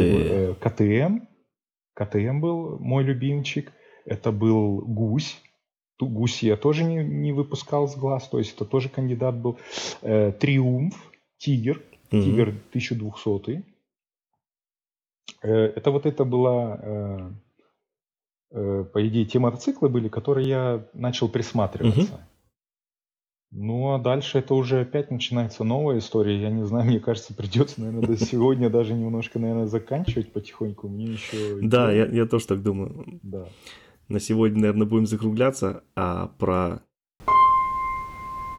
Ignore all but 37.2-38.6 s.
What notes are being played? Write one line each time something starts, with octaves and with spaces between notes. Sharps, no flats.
C6